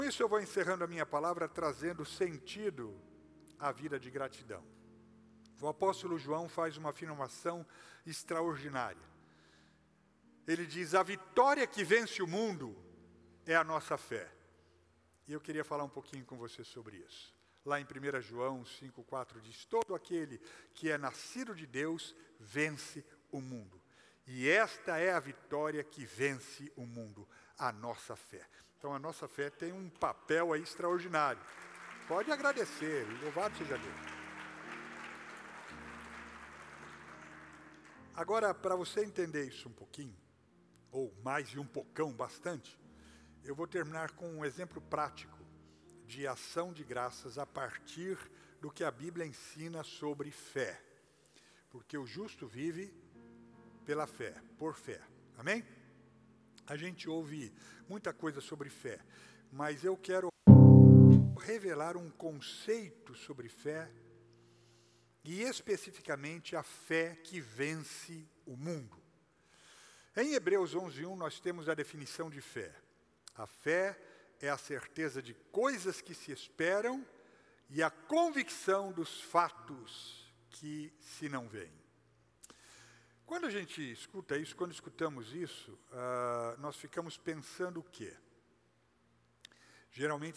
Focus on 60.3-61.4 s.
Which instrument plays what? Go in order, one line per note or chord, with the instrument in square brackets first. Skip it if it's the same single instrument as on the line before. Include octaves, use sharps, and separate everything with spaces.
[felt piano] G2 C3 G3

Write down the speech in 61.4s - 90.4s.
revelar um conceito sobre fé e especificamente a fé que vence o mundo. Em Hebreus 11:1 nós temos a definição de fé. A fé é a certeza de coisas que se esperam e a convicção dos fatos que se não veem. Quando a gente escuta isso, quando escutamos isso, uh, nós ficamos pensando o quê? Geralmente